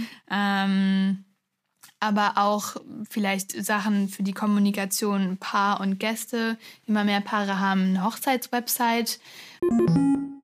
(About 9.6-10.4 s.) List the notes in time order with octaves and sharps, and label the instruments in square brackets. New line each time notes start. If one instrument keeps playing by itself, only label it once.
[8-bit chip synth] F4
A#3
F4
E3
C#4